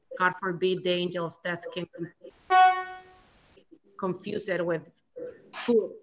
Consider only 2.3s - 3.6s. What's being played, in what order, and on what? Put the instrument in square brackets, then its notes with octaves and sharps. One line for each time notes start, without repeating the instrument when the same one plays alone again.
[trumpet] F#4